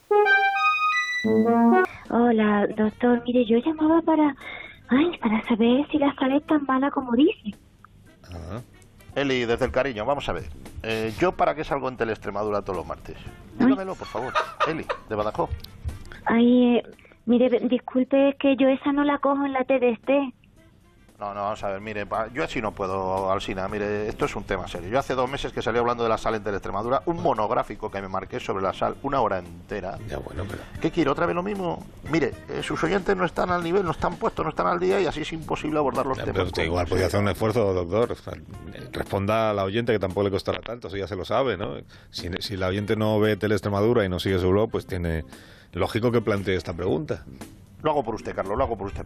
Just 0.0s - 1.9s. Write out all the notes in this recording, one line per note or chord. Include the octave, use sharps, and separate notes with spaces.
G#4
G5
D#6
B6
A2
A#3
F#4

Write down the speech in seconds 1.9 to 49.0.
Hola, doctor. Mire, yo llamaba para, ay, para saber si la sal es tan mala como dice. Eli, desde el cariño, vamos a ver. Eh, ¿Yo para qué salgo en Teleextremadura todos los martes? Dígamelo, por favor. Eli, de Badajoz. Ay, eh, mire, disculpe, es que yo esa no la cojo en la TDST. No, no, vamos a ver, mire, yo así no puedo, Alsina, mire, esto es un tema serio. Yo hace dos meses que salí hablando de la sal en Teleextremadura, un monográfico que me marqué sobre la sal, una hora entera. Ya, bueno, pero... ¿Qué quiere? ¿Otra vez lo mismo? Mire, eh, sus oyentes no están al nivel, no están puestos, no están al día y así es imposible abordar los Pero temas. usted igual podía hacer un esfuerzo, doctor. Responda a la oyente que tampoco le costará tanto, eso ya se lo sabe, ¿no? Si, si la oyente no ve Teleextremadura y no sigue su blog, pues tiene lógico que plantee esta pregunta. Lo hago por usted, Carlos, lo hago por usted.